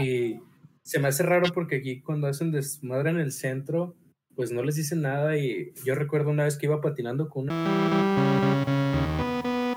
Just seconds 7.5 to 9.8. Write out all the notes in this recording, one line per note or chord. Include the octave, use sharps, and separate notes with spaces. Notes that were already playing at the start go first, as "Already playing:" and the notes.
Already playing: E3
G3
G3
C#3
C#3
C#3
D#2
B3
B3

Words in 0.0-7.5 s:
Y se me hace raro porque aquí cuando hacen desmadre en el centro, pues no les dicen nada y yo recuerdo una vez que iba patinando con un